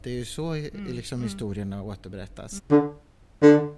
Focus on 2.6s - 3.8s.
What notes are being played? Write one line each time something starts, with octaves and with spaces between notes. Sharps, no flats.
D3
D3